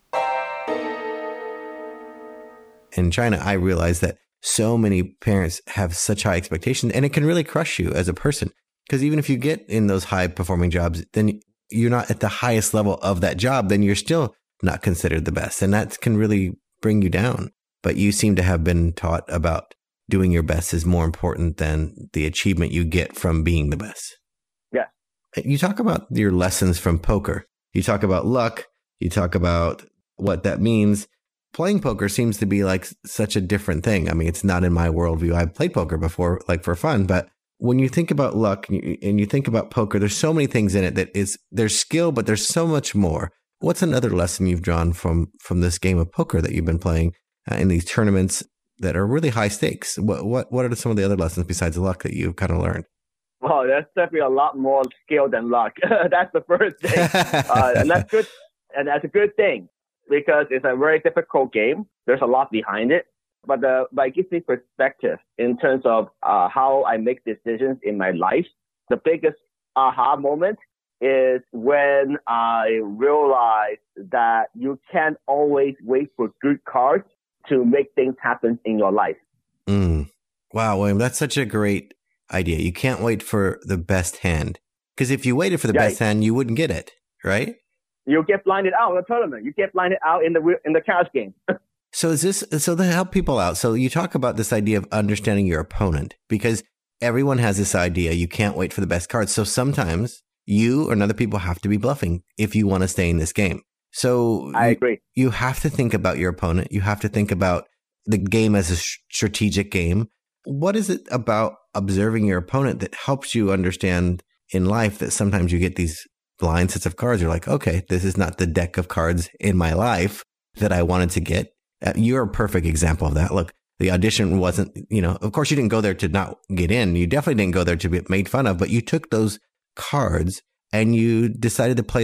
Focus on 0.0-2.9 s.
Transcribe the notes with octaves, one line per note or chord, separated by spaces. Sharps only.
C5 D5 E5 G5 A#5
A#3 B3 D#4 A4